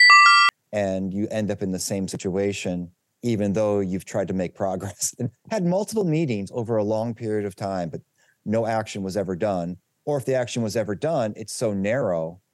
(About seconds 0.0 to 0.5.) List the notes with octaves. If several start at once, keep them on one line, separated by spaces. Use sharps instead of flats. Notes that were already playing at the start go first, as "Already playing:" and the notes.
Already playing: B6
D6
F6